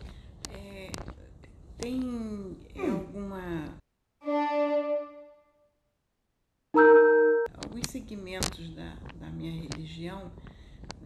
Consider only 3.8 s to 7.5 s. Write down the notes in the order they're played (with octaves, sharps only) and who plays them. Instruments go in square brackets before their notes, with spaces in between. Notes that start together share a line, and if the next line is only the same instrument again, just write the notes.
[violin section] D4
[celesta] D#4 A#4 A#5 E6 G6